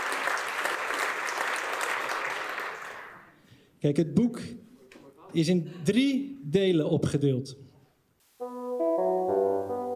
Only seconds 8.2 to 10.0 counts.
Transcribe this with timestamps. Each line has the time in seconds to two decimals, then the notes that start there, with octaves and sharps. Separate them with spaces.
8.40 B3
8.80 E4
8.98 F#3
9.28 G2
9.69 B3